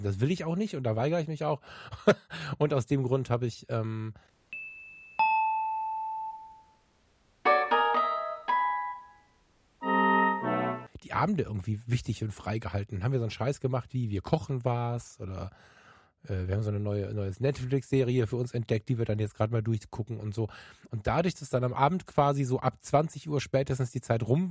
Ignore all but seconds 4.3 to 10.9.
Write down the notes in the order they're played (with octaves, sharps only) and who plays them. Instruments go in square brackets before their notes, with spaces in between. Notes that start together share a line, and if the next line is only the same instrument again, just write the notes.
[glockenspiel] E7
A5
[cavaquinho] F#4 A4 C#5 D5
A#4 D#5 G#5
D#5 E5
G#5 B5
[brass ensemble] G3 C4 A4 D#5 A#5
B1 A3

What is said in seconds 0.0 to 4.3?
Und das will ich auch nicht und da weigere ich mich auch. und aus dem Grund habe ich ähm,